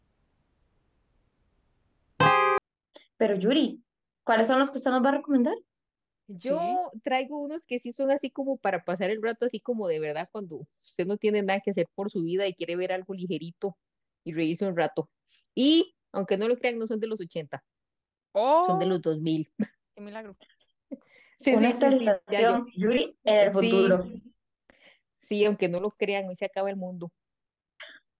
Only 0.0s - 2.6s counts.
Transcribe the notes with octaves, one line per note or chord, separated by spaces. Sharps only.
G4 G#4 C5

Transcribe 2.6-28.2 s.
Pero Yuri, ¿cuáles son los que usted nos va a recomendar? Sí. Yo traigo unos que sí son así como para pasar el rato, así como de verdad cuando usted no tiene nada que hacer por su vida y quiere ver algo ligerito y reírse un rato. Y, aunque no lo crean, no son de los 80, son de Oh, los 2000. qué milagro. Sí, Una sí, sí, sí, ya yo. actualización, Yuri, en el futuro. Sí, aunque no lo crean, hoy se acaba el mundo.